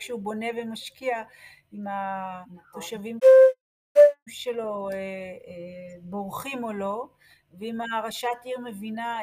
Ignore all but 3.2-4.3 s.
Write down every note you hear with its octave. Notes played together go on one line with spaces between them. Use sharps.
C5
D5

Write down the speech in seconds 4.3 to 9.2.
שלו אה, אה, בורחים או לא, ואם הראשת עיר מבינה